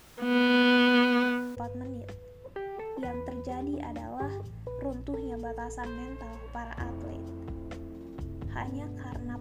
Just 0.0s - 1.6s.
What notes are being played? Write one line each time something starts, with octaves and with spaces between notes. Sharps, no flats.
B3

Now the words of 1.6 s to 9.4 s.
4 menit. Yang terjadi adalah runtuhnya batasan mental para atlet. Hanya karena